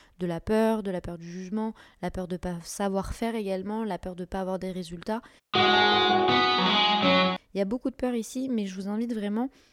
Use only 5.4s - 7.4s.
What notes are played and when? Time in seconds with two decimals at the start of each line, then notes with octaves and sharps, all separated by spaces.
5.55 G#3 F#4
5.73 G#4
5.92 F#4
6.10 F#4
6.29 B3
6.58 F#3
6.66 G#3
7.02 F#3 C#4